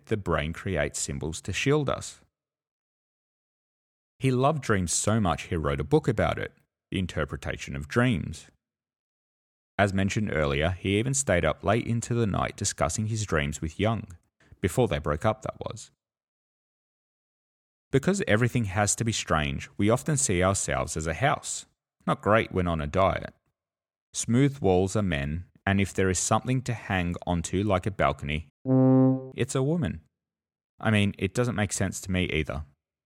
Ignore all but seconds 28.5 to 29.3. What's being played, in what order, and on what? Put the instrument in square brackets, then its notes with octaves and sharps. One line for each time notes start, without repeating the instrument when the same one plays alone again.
[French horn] C3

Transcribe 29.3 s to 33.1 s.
it's a woman. I mean, it doesn't make sense to me either.